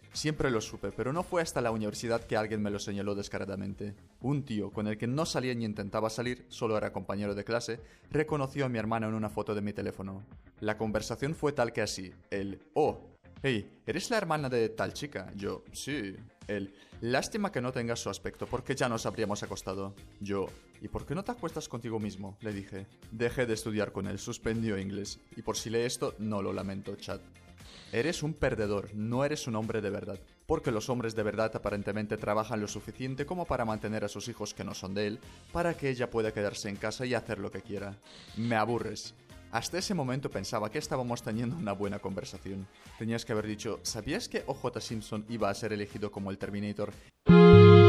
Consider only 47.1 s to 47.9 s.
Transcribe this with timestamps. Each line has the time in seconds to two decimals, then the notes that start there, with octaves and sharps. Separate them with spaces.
47.29 F3 F4 G#4
47.53 G#2